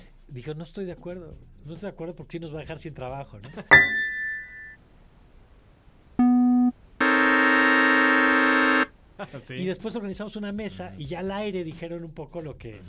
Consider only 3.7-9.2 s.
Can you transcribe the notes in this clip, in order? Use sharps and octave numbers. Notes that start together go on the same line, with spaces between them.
A6 B6
B3
C4 D#4 A4 A#4 C#5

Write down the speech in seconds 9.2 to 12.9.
Sí. Y después organizamos una mesa y ya al aire dijeron un poco lo que...